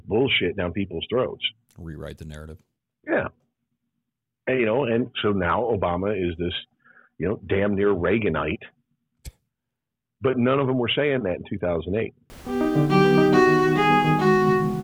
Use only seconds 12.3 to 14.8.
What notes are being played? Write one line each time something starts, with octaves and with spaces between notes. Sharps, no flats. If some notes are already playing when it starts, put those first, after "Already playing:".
B3 G4
D#4
D3
F#3 G4
B3
D#4
B3 F#4
D#3
D#3
G3 G#4
B3
D#3
G#3 F#4
B3
C#3
E3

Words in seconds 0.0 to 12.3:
bullshit down people's throats. Rewrite the narrative. Yeah. And, you know, and so now Obama is this, you know, damn near Reaganite. But none of them were saying that in 2008.